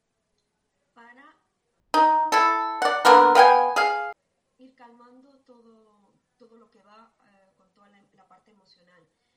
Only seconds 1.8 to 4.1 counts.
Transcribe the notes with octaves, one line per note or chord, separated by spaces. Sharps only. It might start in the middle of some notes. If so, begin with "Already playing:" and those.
D#4
E4 A4
D5 F#5
D3 A#3 B3 A#4
B3 F5 G5 G#5
G#4 F5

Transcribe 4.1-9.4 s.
ir calmando todo, todo lo que va eh, con toda la, parte emocional.